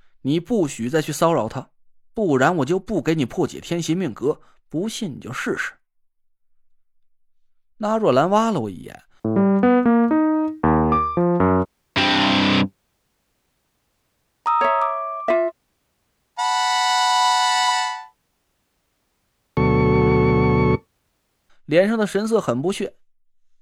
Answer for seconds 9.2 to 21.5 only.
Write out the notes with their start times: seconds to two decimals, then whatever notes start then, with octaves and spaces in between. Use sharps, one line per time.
9.24 A2
9.36 G3
9.63 B3
9.86 A#3
10.11 D#4
10.63 D#2
10.92 D6
11.17 F3
11.40 F#2
11.97 G2 C4
14.46 A#5 D#6 E6
14.61 C#5 E5
14.82 D6
15.28 F4 E5
16.39 F#5 A5 B5
19.57 D2 B2 F#3 A4 C#6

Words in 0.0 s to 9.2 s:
你不许再去骚扰她，不然我就不给你破解天邪命格。不信你就试试。那若兰挖了我一眼。